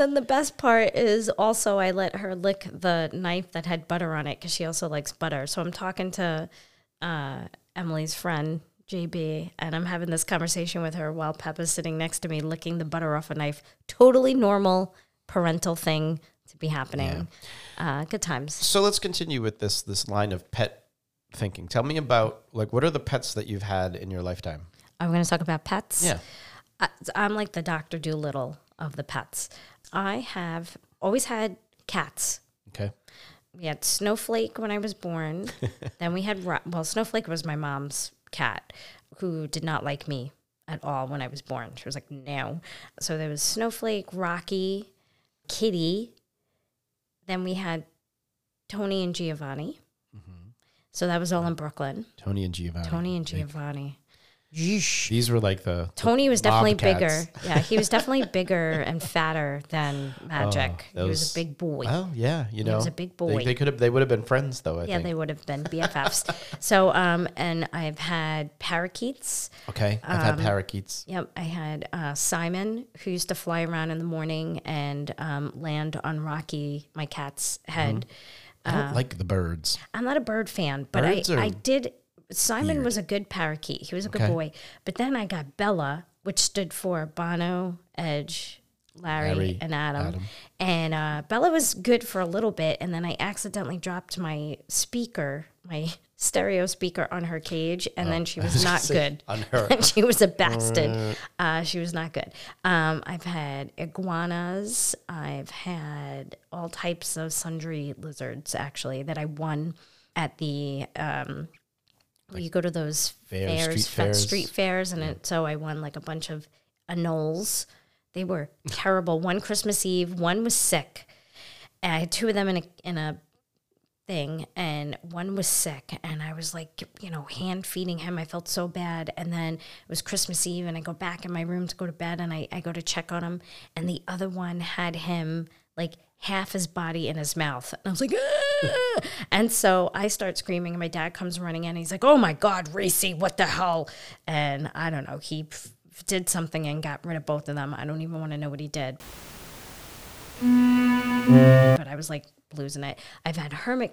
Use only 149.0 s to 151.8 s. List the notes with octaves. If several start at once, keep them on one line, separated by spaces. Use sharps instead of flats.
B3
C3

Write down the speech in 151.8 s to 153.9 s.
but I was like losing it. I've had hermit